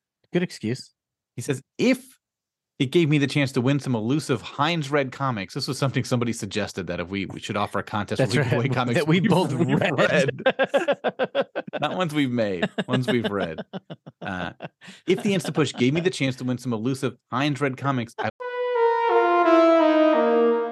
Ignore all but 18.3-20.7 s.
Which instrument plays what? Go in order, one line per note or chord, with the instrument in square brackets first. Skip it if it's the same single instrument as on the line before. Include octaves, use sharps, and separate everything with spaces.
[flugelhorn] B4
A#4
F4
E4
D#4
A#3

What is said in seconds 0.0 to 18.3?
Good excuse. He says, if it gave me the chance to win some elusive Heinz Red comics, this was something somebody suggested that if we, we should offer a contest That's where we right. comics that we we've- both we've read. not ones we've made, ones we've read. Uh, if the Instapush gave me the chance to win some elusive Heinz Red comics, I